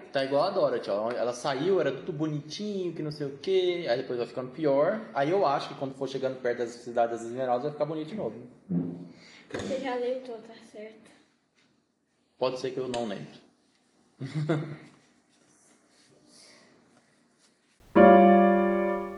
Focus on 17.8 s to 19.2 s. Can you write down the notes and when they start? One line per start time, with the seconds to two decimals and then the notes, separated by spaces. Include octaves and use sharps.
17.95 G3 F4 C#5 D5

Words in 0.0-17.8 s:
Tá igual a Dorothy, ó. Ela saiu, era tudo bonitinho, que não sei o que. Aí depois vai ficando pior. Aí eu acho que quando for chegando perto das cidades das Esmeraldas vai ficar bonito de novo. né? Você já leu então, tá certo. Pode ser que eu não lembre.